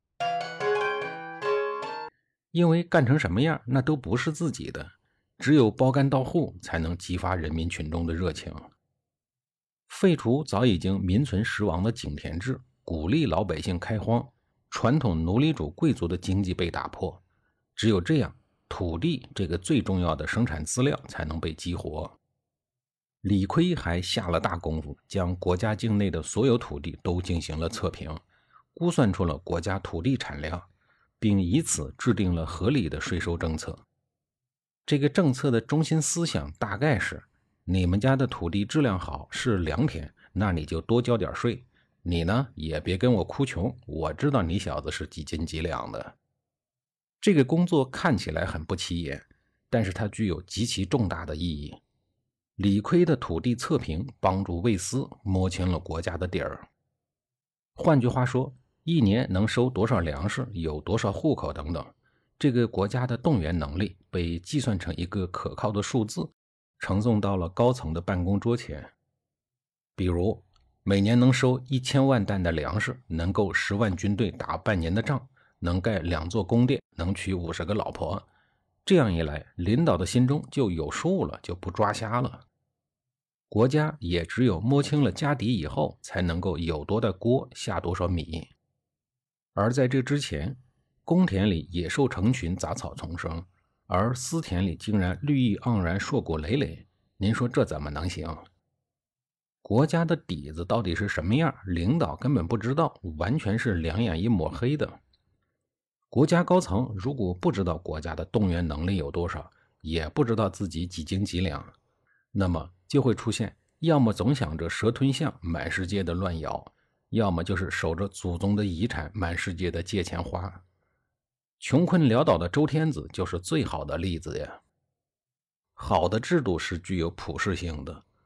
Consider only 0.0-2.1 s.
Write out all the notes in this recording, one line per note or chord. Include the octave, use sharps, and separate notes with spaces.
E3 F5
F#5
G#3 C#4 F#5
G#5
G5
E3 G5
G#3 C#4 A5
D#3 A5